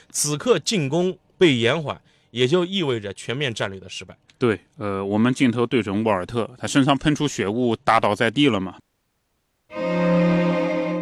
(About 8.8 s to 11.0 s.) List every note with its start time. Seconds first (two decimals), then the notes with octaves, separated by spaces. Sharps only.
9.74 F3 C#4 D#4 C5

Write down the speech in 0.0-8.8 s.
此刻进攻被延缓，也就意味着全面战略的失败。对，呃，我们镜头对准沃尔特，他身上喷出血雾，打倒在地了嘛。